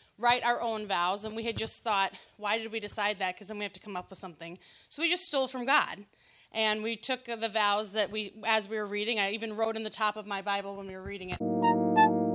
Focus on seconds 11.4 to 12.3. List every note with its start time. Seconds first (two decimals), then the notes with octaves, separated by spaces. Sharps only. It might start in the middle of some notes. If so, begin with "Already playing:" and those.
Already playing: A2 F#3 A#3 D#4
11.62 A#5
11.95 A5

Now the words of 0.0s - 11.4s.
write our own vows and we had just thought, why did we decide that? Cuz then we have to come up with something. So we just stole from God. And we took the vows that we as we were reading, I even wrote in the top of my Bible when we were reading it.